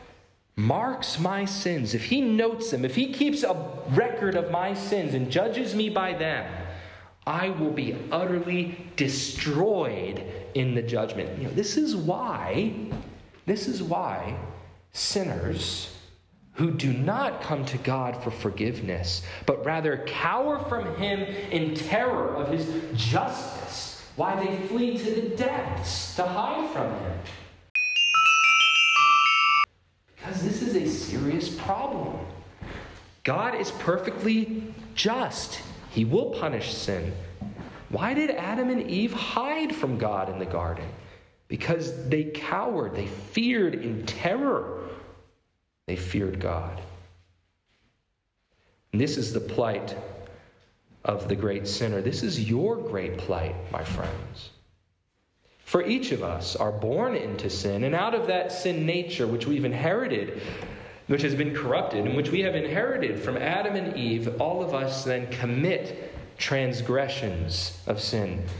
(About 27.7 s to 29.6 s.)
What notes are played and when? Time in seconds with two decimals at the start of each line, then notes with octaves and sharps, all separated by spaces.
27.75 D#7
27.96 F7
28.14 E6
28.26 E7
28.44 D7
28.60 G7
28.76 F7
28.96 D6
29.26 C#7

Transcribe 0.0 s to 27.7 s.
marks my sins, if he notes them, if he keeps a record of my sins and judges me by them, I will be utterly destroyed in the judgment. You know, this is why, this is why sinners who do not come to God for forgiveness, but rather cower from Him in terror of His justice, why they flee to the depths to hide from Him.